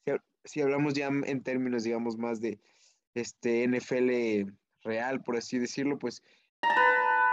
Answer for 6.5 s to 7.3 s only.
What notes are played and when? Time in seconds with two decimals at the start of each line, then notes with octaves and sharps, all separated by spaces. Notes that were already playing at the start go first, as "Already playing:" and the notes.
6.63 A#5
6.70 A5
6.76 B4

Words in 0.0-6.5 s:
Si, hablamos ya en términos, digamos, más de este NFL real, por así decirlo, pues